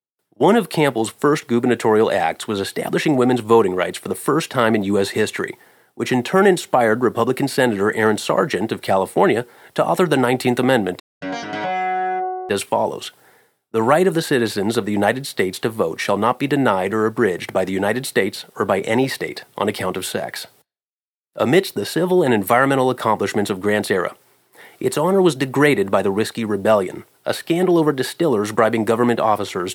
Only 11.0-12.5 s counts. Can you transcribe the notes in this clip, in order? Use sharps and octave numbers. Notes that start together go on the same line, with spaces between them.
F#2
A#3
G#2
G#2
F#3